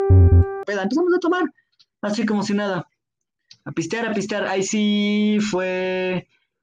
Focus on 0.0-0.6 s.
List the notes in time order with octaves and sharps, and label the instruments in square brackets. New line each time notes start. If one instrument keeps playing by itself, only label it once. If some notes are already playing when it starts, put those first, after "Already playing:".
Already playing: [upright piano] G4
[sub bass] F#2
F2
F2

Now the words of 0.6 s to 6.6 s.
peda. Empezamos a tomar, así como si nada. A pistear, a pistear. Ahí sí fue